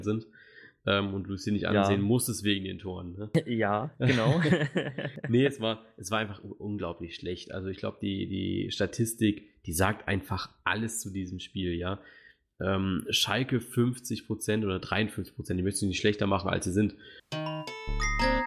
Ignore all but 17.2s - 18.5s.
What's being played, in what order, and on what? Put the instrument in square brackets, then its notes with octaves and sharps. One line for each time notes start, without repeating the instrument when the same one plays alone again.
[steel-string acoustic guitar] D#3
[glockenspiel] B5
[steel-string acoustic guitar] A4
[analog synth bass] D1
[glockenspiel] D#6 A#6 C7
[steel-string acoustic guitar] A#3 C4 D4 [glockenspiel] A#5 G#6 A#6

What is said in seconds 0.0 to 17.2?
sind. Ähm, und du es dir nicht ansehen ja. musstest wegen den Toren. Ne? Ja, genau. nee, es war, es war einfach unglaublich schlecht. Also ich glaube, die, die Statistik, die sagt einfach alles zu diesem Spiel, ja. Ähm, Schalke 50% oder 53%, die möchtest du nicht schlechter machen, als sie sind.